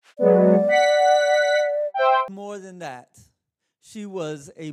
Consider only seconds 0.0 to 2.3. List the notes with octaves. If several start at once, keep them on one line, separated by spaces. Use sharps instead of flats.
F#3 G#3 B3 D5
F#5 B6
C5 E5 G5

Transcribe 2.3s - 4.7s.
more than that. She was a